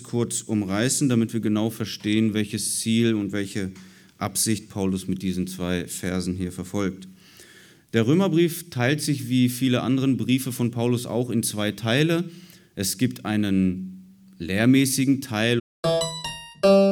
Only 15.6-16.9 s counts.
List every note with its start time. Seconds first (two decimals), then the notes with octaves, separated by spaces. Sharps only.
15.84 E3
16.01 B5
16.25 A#5
16.64 G3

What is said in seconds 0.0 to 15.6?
kurz umreißen, damit wir genau verstehen, welches Ziel und welche Absicht Paulus mit diesen zwei Versen hier verfolgt. Der Römerbrief teilt sich wie viele andere Briefe von Paulus auch in zwei Teile. Es gibt einen lehrmäßigen Teil